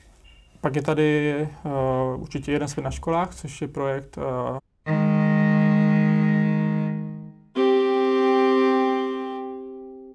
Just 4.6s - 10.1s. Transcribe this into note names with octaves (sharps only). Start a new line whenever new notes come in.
D#3 G#3
C4 G4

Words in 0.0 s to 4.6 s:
pak je tady uh, určitě jeden svět na školách, což je projekt uh,